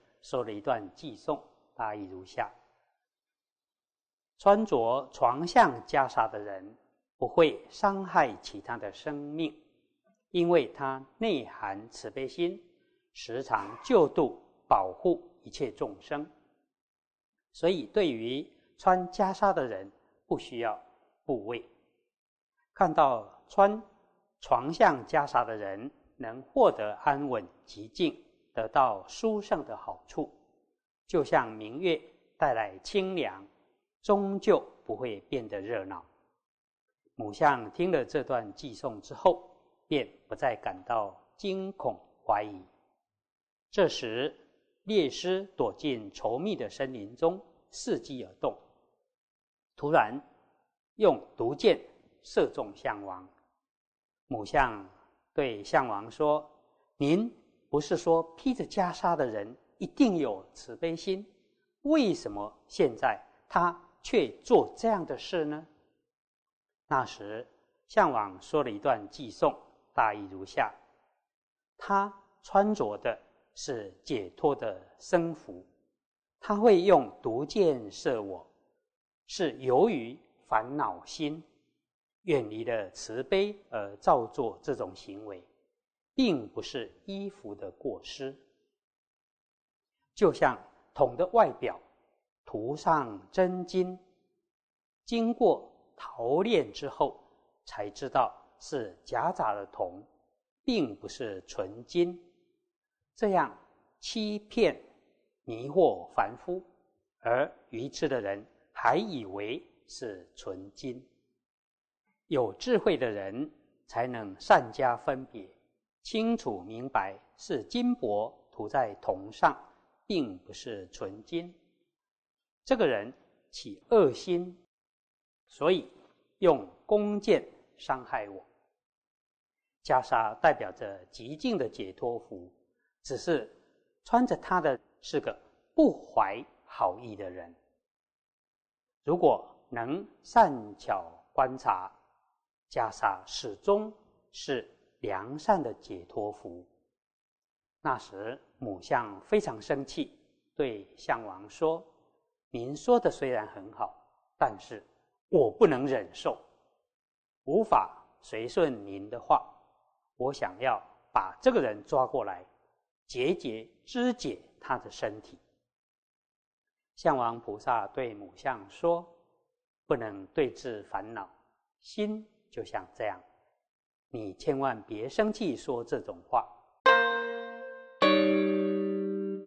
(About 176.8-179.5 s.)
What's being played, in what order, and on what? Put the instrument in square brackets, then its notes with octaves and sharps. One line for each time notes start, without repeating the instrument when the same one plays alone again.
[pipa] A#3 C5
[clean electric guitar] G3 D#4 D5 [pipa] C#5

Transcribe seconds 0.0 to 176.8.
说了一段寄颂，大意如下：穿着床像袈裟的人，不会伤害其他的生命。因为它内含慈悲心，时常救度、保护一切众生，所以对于穿袈裟的人，不需要部位。看到穿床像袈裟的人能获得安稳极静，得到殊胜的好处，就像明月带来清凉，终究不会变得热闹。母象听了这段寄颂之后。便不再感到惊恐怀疑。这时，猎狮躲进稠密的森林中，伺机而动。突然，用毒箭射中项王。母象对项王说：“您不是说披着袈裟的人一定有慈悲心？为什么现在他却做这样的事呢？”那时，项王说了一段寄颂。大意如下：他穿着的是解脱的僧服，他会用毒箭射我，是由于烦恼心。远离了慈悲而造作这种行为，并不是衣服的过失。就像桶的外表涂上真金，经过陶炼之后，才知道。是夹杂的铜，并不是纯金，这样欺骗、迷惑凡夫，而愚痴的人还以为是纯金。有智慧的人才能善加分别，清楚明白是金箔涂在铜上，并不是纯金。这个人起恶心，所以用弓箭伤害我。袈裟代表着极尽的解脱福，只是穿着它的是个不怀好意的人。如果能善巧观察，袈裟始终是良善的解脱服。那时母象非常生气，对象王说：“您说的虽然很好，但是我不能忍受，无法随顺您的话。我想要把这个人抓过来，节节肢解他的身体。”向王菩萨对母象说。不能对治烦恼，心就像这样，你千万别生气，说这种话，